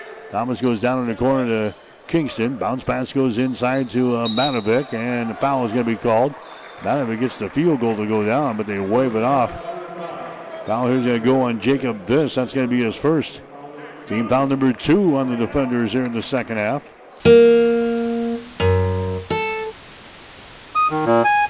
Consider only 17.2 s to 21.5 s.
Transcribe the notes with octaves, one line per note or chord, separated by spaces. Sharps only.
A#3
F#2
A4
D#6
D#3
A#2
G#5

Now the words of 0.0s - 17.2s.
Thomas goes down in the corner to Kingston. Bounce pass goes inside to uh, Matovic, and the foul is going to be called. Matovic gets the field goal to go down, but they wave it off. Foul here's going to go on Jacob Viss. That's going to be his first. Team foul number two on the defenders here in the second half.